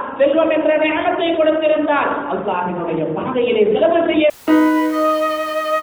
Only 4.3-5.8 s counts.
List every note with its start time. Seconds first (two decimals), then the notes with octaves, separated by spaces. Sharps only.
4.48 D#4 B4
4.91 D#5